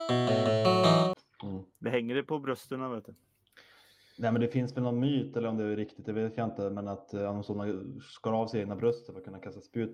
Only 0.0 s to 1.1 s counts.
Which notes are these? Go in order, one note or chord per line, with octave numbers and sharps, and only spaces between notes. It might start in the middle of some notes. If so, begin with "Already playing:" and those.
Already playing: E4
B2
A2
A2
F#3
E3 D#4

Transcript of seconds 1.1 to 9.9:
Mm. det hänger det på brösten vet du. Nej men det finns väl någon myt eller om det är riktigt, det vet jag inte, men att eh, amazoner skar av sig egna brösten för att kunna kasta spjut